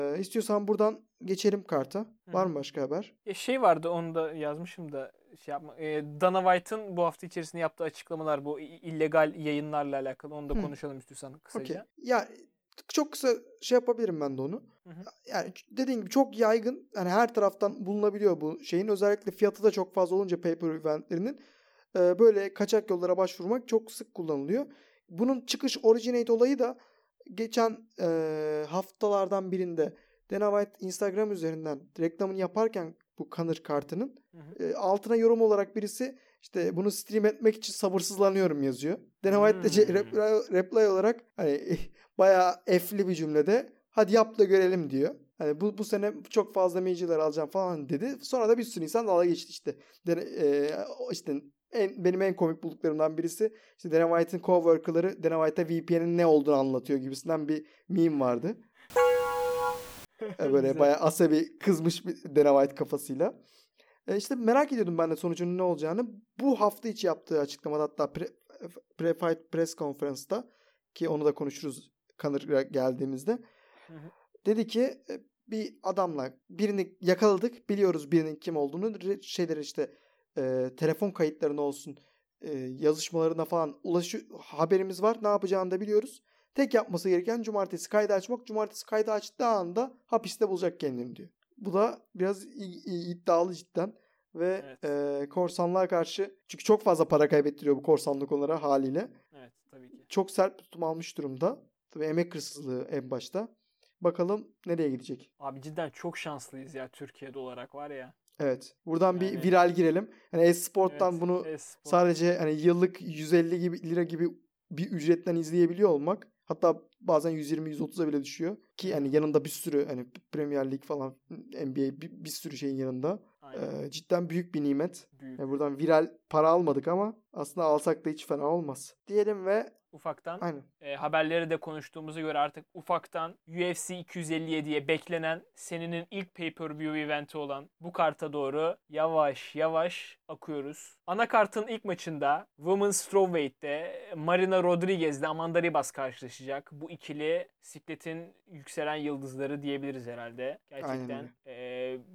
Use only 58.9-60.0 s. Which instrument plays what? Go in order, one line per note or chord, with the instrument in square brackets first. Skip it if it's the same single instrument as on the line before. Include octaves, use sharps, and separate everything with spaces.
[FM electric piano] B4 G#5 B5 C#6 F6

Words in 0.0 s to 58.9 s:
E, istiyorsan buradan geçelim karta. Hı Var mı başka haber? Ya şey vardı onu da yazmışım da şey yapma. E, Dana White'ın bu hafta içerisinde yaptığı açıklamalar bu illegal yayınlarla alakalı. Onu da Hı. konuşalım istiyorsan kısaca. Ya çok kısa şey yapabilirim ben de onu. Hı hı. Yani dediğin gibi çok yaygın. Yani her taraftan bulunabiliyor bu şeyin. Özellikle fiyatı da çok fazla olunca paper eventlerinin e, böyle kaçak yollara başvurmak çok sık kullanılıyor. Bunun çıkış originate olayı da geçen e, haftalardan birinde Dana White Instagram üzerinden reklamını yaparken bu Conor kartının Hı hı. e, altına yorum olarak birisi işte bunu stream etmek için sabırsızlanıyorum yazıyor. Dana White de Hmm. reply, reply olarak hani bayağı efli bir cümlede hadi yap da görelim diyor. Hani bu, bu sene çok fazla major'lar alacağım falan dedi. Sonra da bir sürü insan dalga geçti işte. Dana, e, işte en, benim en komik bulduklarımdan birisi işte Dana White'ın coworker'ları Dana White'a VPN'in ne olduğunu anlatıyor gibisinden bir meme vardı.